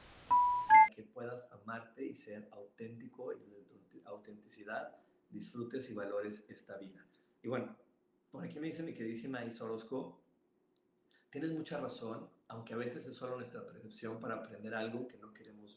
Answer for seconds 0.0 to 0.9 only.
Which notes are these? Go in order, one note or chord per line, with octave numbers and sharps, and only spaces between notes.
B5
A5 G#6 C7